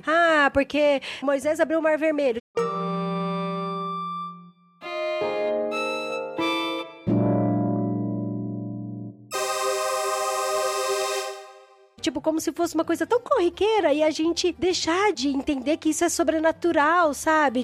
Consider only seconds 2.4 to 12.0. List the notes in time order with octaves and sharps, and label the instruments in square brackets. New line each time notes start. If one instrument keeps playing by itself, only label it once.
[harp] F3 [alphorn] G3 [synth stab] A#4 E6 [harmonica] D6
[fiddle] F4 [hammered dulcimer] D#5
[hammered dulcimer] D#3 A#3 A#5 [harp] G#4 [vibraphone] C5
[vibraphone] A#4 C5 A5 [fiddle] E6
[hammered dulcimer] F5
[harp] E4 [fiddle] A4 D6
[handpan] A#2 F#3 G#3 A#3 D4 E4
[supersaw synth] G4 C5 D#5 D#6 E7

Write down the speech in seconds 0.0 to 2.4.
Ah, porque Moisés abriu o Mar Vermelho.